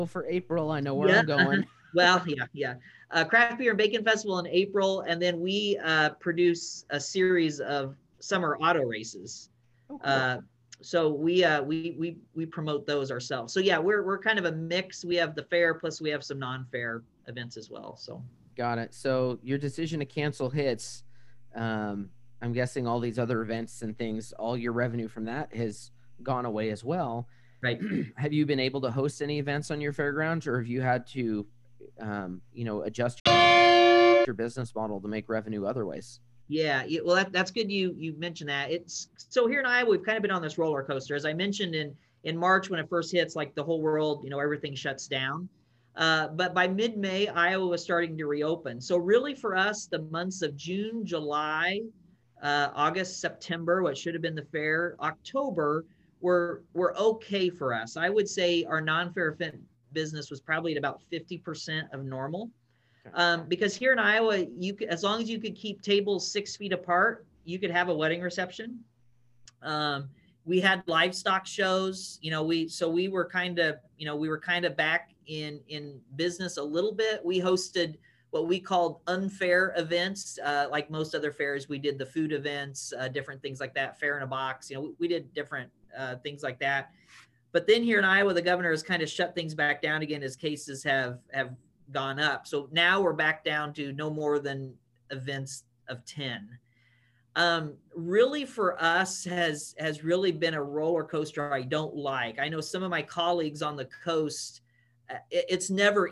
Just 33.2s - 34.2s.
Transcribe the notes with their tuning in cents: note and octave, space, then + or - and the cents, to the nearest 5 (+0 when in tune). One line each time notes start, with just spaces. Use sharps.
F4 +0 D5 -35